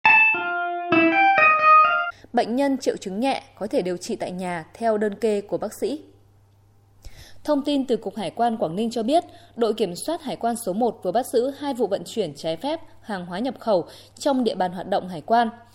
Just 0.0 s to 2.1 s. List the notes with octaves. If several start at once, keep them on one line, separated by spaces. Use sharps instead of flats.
A5
F4
E4
G5
D#5
D#5
F5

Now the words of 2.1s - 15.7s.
Bệnh nhân triệu chứng nhẹ có thể điều trị tại nhà theo đơn kê của bác sĩ. Thông tin từ Cục Hải quan Quảng Ninh cho biết, đội kiểm soát Hải quan số 1 vừa bắt giữ hai vụ vận chuyển trái phép hàng hóa nhập khẩu trong địa bàn hoạt động hải quan.